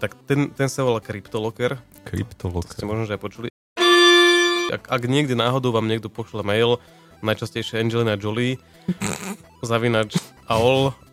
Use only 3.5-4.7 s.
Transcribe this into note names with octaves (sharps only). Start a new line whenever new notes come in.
F4 D6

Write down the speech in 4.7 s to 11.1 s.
Ak, ak niekde náhodou vám niekto pošle mail, najčastejšie Angelina Jolie, zavinač AOL